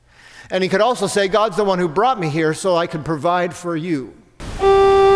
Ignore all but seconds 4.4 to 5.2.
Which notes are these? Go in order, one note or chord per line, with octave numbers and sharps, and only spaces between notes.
G4